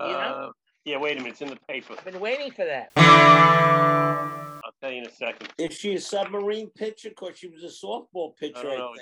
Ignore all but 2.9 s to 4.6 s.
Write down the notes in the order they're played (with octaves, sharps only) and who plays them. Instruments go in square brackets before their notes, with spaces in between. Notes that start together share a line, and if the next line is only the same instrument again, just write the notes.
[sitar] D3 E3